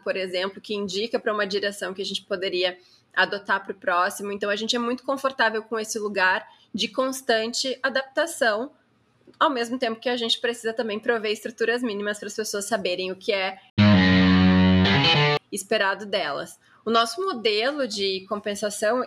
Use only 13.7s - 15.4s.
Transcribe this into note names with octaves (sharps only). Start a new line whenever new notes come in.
G#2
F#2
G2
C#3
E3
D3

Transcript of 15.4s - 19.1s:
esperado delas. O nosso modelo de compensação,